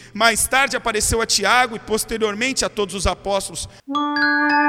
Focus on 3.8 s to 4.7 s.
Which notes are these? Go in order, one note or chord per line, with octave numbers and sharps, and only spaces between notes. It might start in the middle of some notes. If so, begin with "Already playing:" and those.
C#4
D4 D6
G#6
F#6
A5 A6